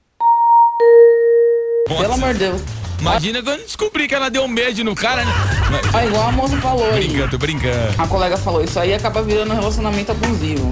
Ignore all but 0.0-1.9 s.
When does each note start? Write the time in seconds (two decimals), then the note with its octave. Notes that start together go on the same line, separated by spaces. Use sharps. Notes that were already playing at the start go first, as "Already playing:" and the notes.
0.21 A#5
0.80 A#4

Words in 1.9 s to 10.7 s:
Nossa. Pelo amor de Deus. Imagina quando descobrir que ela deu um beijo no cara, né? Ah, igual a moça falou aí. Brincando, brincando. A colega falou, isso aí acaba virando um relacionamento abusivo.